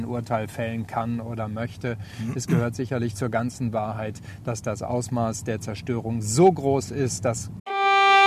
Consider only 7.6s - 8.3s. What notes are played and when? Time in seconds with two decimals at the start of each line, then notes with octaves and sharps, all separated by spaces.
7.72 G4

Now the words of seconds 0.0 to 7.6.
Urteil fällen kann oder möchte. Es gehört sicherlich zur ganzen Wahrheit, dass das Ausmaß der Zerstörung so groß ist, dass